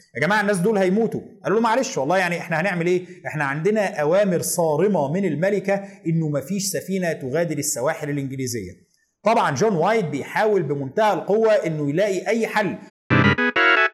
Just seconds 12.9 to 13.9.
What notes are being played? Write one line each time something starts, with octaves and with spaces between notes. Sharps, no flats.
G#2 C3 E3 D4
G2 C#3 G#3 A#4 B5
B3 G#4
E4 F#4 A#4 C#5 F5
F#4 A4 E5 G#5